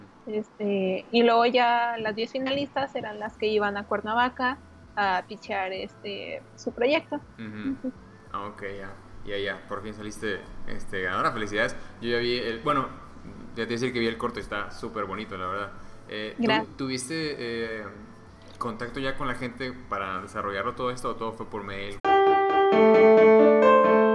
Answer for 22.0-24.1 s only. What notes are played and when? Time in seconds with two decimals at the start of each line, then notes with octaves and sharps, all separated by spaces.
22.05 G4
22.27 G4
22.50 G4
22.72 A3
22.94 A3
23.17 A3
23.39 D4
23.62 C5
23.84 A3